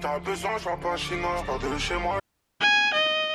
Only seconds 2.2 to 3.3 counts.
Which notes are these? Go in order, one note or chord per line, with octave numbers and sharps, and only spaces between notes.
G#5
D#5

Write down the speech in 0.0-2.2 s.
t'as besoin, je pas chinois. Je de chez moi,